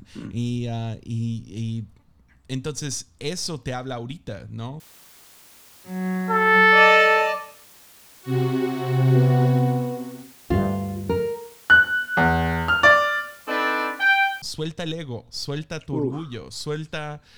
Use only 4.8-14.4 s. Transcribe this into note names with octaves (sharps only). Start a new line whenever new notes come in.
F#3
A4
D5 D#5 A5
C3 F#4
B3
D2 G2 F4
A#4
F#6
E2
F6
D5
C4 D4 D#4 A4 B4 D5
G5